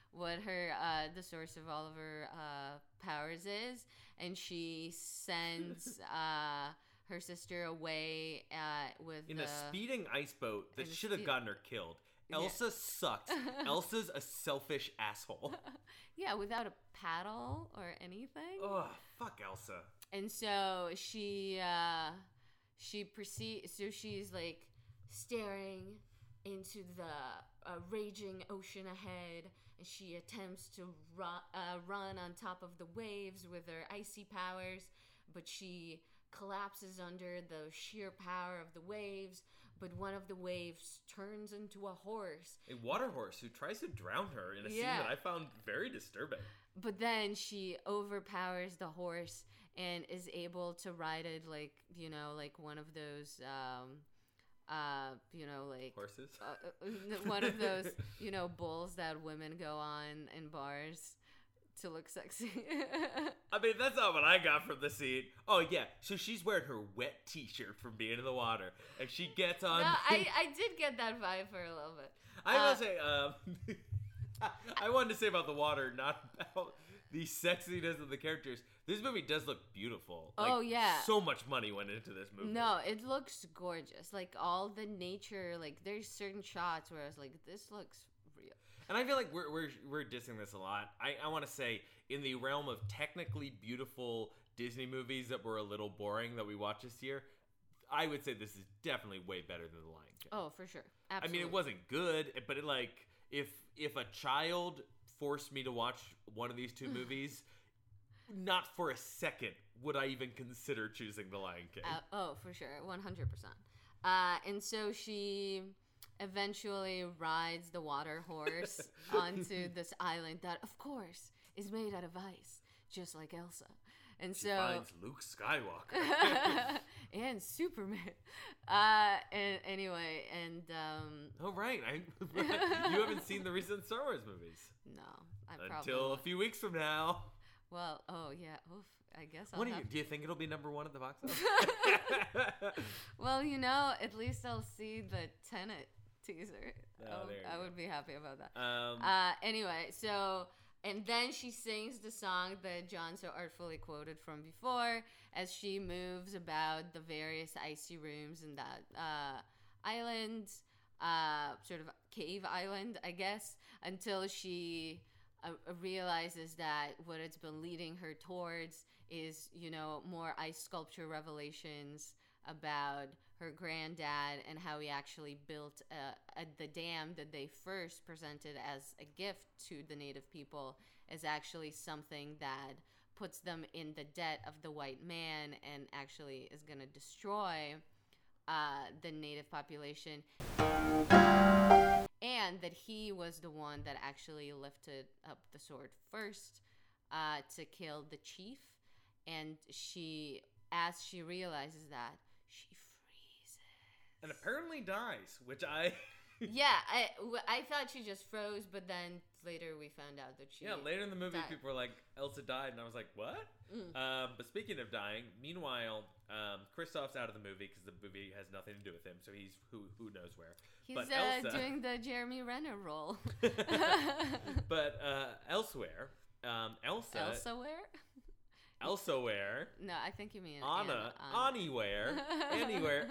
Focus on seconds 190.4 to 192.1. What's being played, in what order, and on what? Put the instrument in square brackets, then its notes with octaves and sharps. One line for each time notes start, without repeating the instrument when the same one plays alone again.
[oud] D#2 D#3
[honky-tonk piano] D2 F4 G#6 [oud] G3
[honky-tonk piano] G4 F5 G5